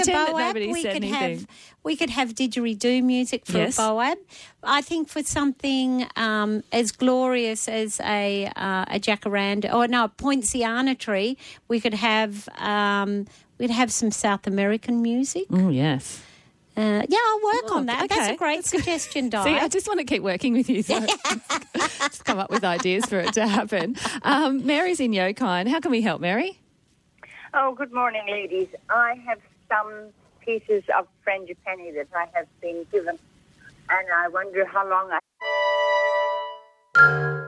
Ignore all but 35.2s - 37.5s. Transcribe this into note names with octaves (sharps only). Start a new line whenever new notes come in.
A3 D5 B5
D#2 D3 F6 G#6